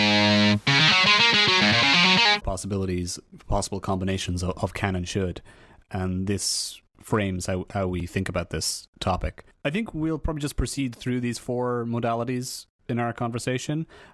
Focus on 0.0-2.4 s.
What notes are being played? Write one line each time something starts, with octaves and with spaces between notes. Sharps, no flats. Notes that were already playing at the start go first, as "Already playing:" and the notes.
Already playing: G#2
C#3
D#3
G#3
F#3
G#3
A#3
G#3
F#3
G#2
A#2
C#3
F3
F#3
A#3
G#3